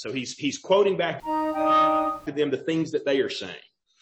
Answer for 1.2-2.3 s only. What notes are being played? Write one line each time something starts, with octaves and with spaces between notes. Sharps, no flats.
D#4 A#5
D4 D#4 G5 D#6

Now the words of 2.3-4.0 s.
to them the things that they are saying.